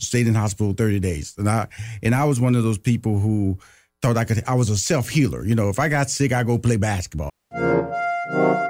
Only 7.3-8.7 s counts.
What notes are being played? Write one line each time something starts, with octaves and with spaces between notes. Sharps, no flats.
E2 C#3 F3 A#3 F5
F5
C3 D#3 F#3 F5